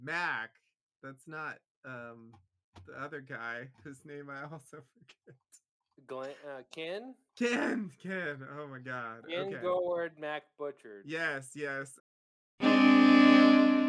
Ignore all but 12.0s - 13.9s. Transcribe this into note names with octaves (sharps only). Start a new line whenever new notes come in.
G#3 C4 D4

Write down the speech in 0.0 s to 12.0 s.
Mac. That's not um the other guy whose name I also forget. Glenn, uh, Ken, Ken, Ken. Oh my god. Ken Okay. Gorwood, Mac Butchard. Yes, yes.